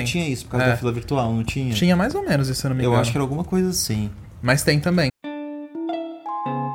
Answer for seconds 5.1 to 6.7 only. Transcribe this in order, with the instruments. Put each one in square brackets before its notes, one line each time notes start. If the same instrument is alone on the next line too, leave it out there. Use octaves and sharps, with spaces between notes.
[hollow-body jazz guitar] D4
[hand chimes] E4
[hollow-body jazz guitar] E5 F5
[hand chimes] G#5 C6
[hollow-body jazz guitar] C#3 B3 C5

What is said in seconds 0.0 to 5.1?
tinha isso, por causa É. da fila virtual, não tinha? Tinha mais ou menos isso, se eu não me Eu engano. acho que era alguma coisa assim. Mas tem também.